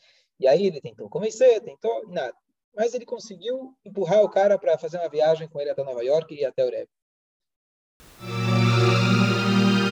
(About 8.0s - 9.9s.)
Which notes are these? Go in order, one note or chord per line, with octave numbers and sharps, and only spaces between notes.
A#2 F#3 D6 E6
D#6 F6
A#2 G3
F6 G6